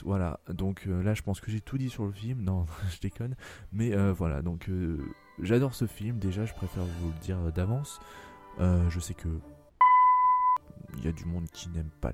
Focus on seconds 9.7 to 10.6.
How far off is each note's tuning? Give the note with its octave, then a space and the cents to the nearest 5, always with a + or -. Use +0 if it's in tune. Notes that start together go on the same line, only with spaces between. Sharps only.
B5 +25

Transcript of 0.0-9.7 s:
Voilà, donc euh, là, je pense que j'ai tout dit sur le film. Non, je déconne. Mais euh, voilà, donc euh, j'adore ce film. Déjà, je préfère vous le dire d'avance. Je sais que